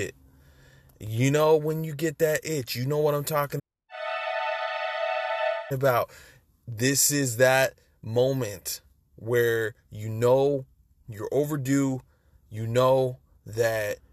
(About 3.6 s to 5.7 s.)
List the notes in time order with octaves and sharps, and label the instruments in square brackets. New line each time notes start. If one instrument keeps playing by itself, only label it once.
[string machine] D#5 E5 F#5 A5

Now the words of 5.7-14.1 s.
about. This is that moment where you know you're overdue. You know that